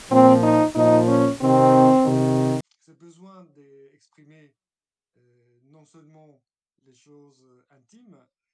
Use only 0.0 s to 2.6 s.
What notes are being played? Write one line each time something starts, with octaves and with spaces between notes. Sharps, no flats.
A#2 F3 C4
D#4
A#2 F3 D#4
C#4
C3 D#3 C4
C3 D#3